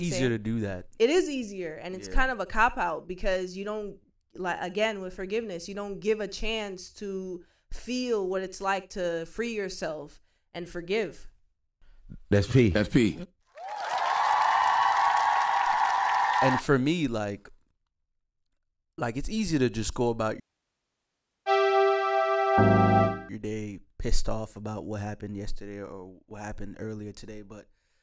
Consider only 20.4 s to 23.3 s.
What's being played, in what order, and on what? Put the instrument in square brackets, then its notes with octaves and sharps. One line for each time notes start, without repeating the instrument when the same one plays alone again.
[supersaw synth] G4 E5
[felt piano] G#1 F#3 G6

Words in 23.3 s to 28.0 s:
your day pissed off about what happened yesterday or what happened earlier today. But